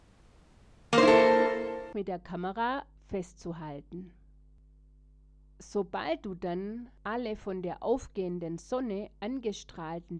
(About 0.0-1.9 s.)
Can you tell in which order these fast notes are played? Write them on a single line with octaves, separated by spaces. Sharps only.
A#3 C5 E4 A4